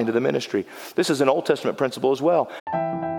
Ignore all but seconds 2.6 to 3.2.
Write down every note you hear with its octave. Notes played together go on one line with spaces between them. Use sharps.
A5
E3 E5 G5
E3
E5 G5